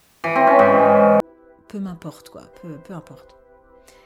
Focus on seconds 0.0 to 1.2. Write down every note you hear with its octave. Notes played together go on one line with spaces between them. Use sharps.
E3
C4
C#4
G#2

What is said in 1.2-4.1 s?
peu m'importe quoi, peu, peu importe.